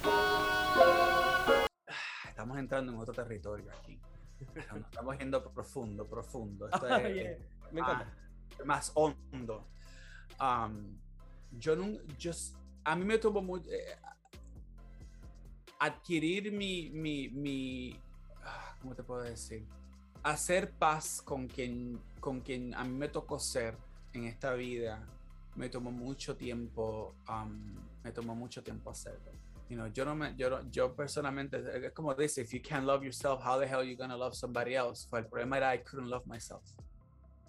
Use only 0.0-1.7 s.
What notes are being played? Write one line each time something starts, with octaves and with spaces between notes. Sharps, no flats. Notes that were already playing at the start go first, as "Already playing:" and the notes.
D#4 F#4 G#4 D#5 A#5
F#4
F4 C5 F5
D#4 G#4 A#4 C#5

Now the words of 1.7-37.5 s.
ah, estamos entrando en otro territorio aquí. Estamos yendo profundo, profundo. Esto es, Me encanta. Más, hondo. Um, yo, no, yo, a mí me tuvo muy, eh, adquirir mi, mi, mi, ah, ¿cómo te puedo decir? Hacer paz con quien, con quien a mí me tocó ser en esta vida, me tomó mucho tiempo, um, me tomó mucho tiempo hacerlo. You know, yo, no me, yo, yo personalmente, es como dice, if you can't love yourself, how the hell are you gonna love somebody else? Fue el problema era I couldn't love myself.